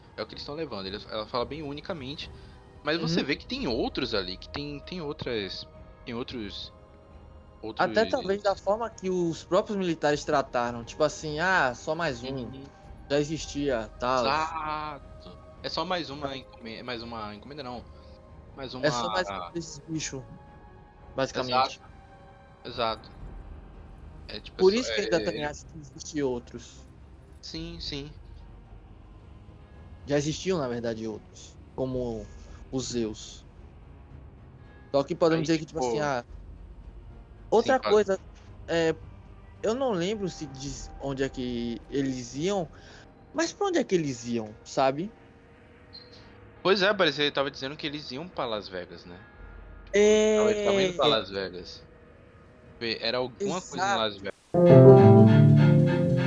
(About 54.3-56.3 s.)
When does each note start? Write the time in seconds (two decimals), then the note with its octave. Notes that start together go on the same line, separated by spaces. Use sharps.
54.54 F3
54.70 C3
54.85 G3
54.99 A2
55.14 A3
55.30 D3
55.45 A3
55.59 F3
55.75 C4
55.90 F3
56.05 C3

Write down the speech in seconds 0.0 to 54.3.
É o que eles estão levando. Eles, ela fala bem unicamente. Mas você Uhum. vê que tem outros ali, que tem, tem outras. Tem outros. outros Até talvez da forma que os próprios militares trataram. Tipo assim, ah, só mais um. Uhum. Já existia, tal. Exato. É só mais uma encomenda. Mais uma encomenda não. Mais uma. É só mais um desses bichos. Basicamente. Exato. É tipo. Por é isso que eu ainda é- também acho que existem outros. Sim, sim. Já existiam, na verdade, outros. Como os Zeus. Só que podemos Aí, dizer que, tipo tipo, assim, ah. Outra sim, coisa. É, eu não lembro se diz onde é que eles iam. Mas pra onde é que eles iam, sabe? Pois é, parecia ele tava dizendo que eles iam pra Las Vegas, né? É. Eles estavam indo pra Las Vegas. Era alguma coisa em Las Exato.